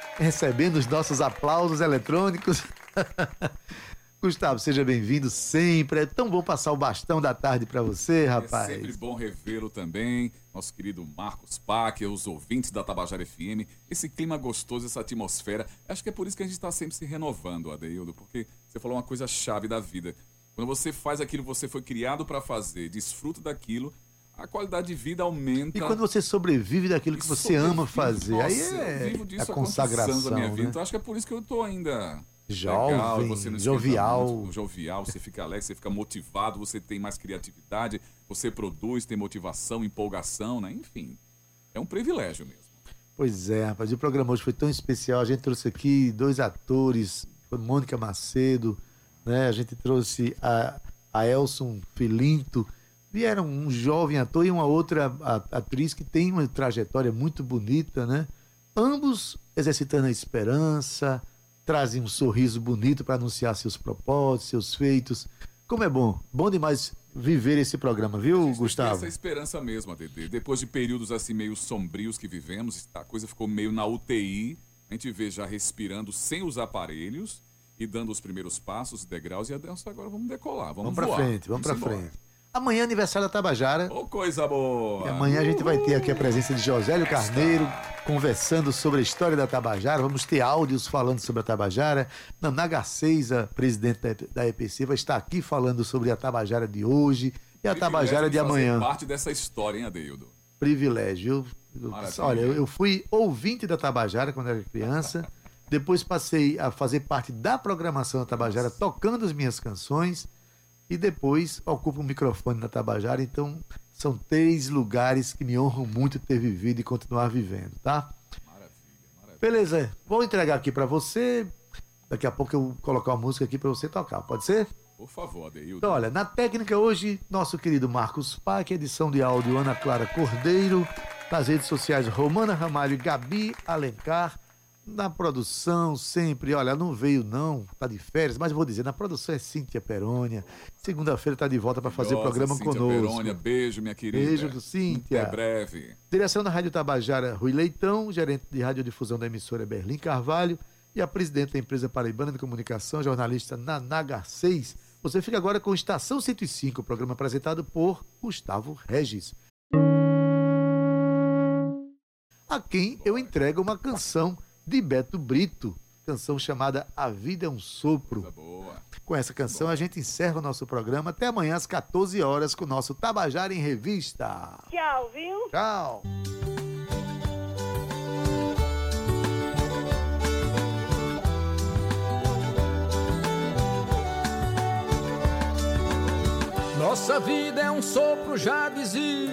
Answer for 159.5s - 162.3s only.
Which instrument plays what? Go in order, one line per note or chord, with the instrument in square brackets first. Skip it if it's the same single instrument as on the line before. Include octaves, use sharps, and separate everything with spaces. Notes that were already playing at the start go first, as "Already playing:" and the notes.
[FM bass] D#3 [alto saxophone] C#4